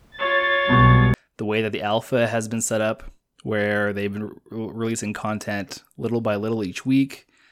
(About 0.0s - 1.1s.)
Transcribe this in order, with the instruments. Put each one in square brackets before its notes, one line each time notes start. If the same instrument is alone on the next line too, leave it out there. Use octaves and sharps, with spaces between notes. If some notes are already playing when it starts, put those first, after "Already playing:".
[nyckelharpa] F4 C#5 [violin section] A6
[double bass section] B1 G3 [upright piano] B2 C#6